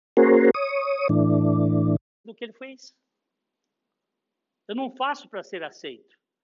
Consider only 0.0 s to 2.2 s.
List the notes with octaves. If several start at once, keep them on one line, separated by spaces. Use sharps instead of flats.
A#3 C#4 F#4 G#4 A#4 C5
C#5 D#6
A2 E3 D4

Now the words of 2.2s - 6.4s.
do que ele fez. Eu não faço para ser aceito.